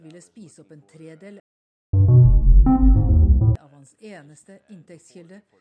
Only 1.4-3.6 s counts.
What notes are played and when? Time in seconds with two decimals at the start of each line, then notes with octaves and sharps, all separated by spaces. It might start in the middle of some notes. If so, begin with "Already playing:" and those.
1.93 G2
2.08 B2
2.24 F1
2.37 F1
2.52 G1
2.66 C4
2.82 G1
2.96 G#2
3.09 D#2
3.23 C2
3.41 A2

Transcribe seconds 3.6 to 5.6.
av hans eneste inntektskilde,